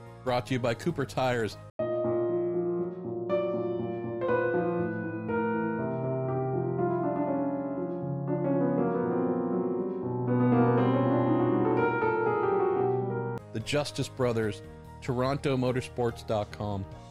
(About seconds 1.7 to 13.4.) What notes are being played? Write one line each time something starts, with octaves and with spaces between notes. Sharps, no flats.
A#2 D#5
A#2
F3
F3
F#3
A#2
F#3 D5
A#2
A#2
A#2
C5
A#2 B4
F3
A2
A2
A2 A#4
E3
C3
C3
C3 G4
F3
G3 F4
E4
G3 D4
D4
G3 C#4
G3
F3
C#3
F3 D4
C#4
F3
B3
F#3 A#3
B3
A#2
C4
F#3
F#3
G3
B2
B2 B3
B3
B2 A#3
B3
G3 C4
C#4
A#2
D4
A#2 D#4
F#4
G3
A4
A#2 A#4
A#4
A#2 A4
A#4
A#2 G#4
G4
F#3
F#4
B2 G4
G3
A#4